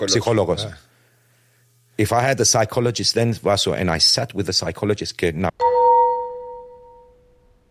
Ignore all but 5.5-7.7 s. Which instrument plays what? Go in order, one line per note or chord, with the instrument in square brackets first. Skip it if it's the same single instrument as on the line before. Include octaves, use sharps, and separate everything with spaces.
[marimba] B4 A#5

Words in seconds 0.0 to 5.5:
ψυχολόγος. If I had a psychologist then, Βάσο, and I sat with the psychologist και να